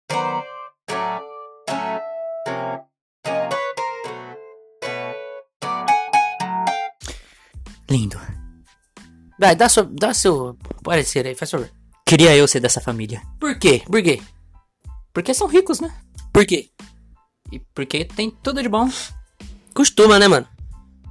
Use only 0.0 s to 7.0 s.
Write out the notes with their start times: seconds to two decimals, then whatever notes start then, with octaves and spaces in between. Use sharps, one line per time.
0.10 D#3 F#3 B3 C5 D5
0.88 A2 F#3 A3 C#4 D5
1.67 A2 F#3 A3 C#4 E5
2.46 C3 F3 A#3 C#4
3.25 C3 F3 A#3 C#4 D#5
3.51 B4 C#5
3.77 A#4 C5
4.04 B2 F#3 A3
4.82 B2 F#3 A3 B4 C#5
5.62 A2 F#3 B3 D5
5.88 F#5 G#5
6.13 F#5 G#5
6.40 A2 F#3
6.67 F5 G5